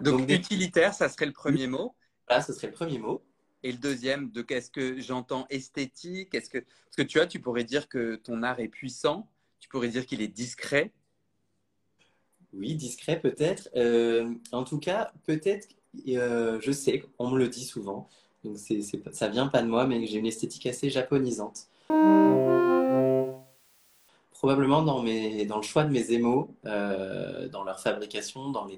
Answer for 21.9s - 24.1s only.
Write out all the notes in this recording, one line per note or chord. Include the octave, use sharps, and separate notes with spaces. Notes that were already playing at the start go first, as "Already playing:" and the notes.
Already playing: D#4
G3
C3
F4
C4
C3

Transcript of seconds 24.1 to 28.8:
Probablement dans mes, dans le choix de mes émaux, euh, dans leur fabrication, dans les